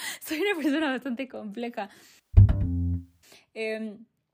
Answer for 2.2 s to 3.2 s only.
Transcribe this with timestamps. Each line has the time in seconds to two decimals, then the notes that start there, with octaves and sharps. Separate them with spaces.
2.37 G2
2.49 G2
2.61 F2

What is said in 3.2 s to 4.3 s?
Em,